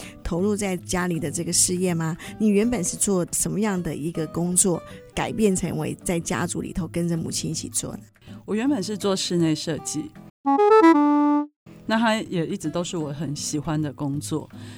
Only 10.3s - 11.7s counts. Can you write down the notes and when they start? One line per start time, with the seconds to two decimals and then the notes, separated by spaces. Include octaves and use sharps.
10.46 C#4
10.58 G#4
10.70 A4
10.82 E4
10.94 D4